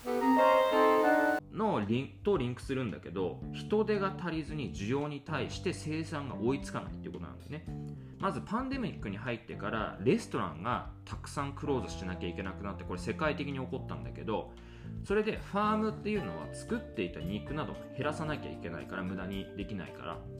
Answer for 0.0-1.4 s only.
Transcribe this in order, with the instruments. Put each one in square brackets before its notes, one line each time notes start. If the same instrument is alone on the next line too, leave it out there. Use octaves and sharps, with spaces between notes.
[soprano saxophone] B3 [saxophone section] E4 G4 A4
[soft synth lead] C4 [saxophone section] G#4 [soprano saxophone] A#5
[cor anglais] C#4 [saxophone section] C5 [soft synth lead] D#5
[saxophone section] A#2 D#4 [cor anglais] C4 [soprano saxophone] A4
[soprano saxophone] D4 [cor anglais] F#5